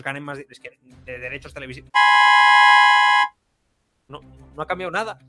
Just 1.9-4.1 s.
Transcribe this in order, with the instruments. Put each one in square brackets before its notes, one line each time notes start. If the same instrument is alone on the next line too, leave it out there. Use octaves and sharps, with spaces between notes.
[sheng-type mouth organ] G#5 B5 C6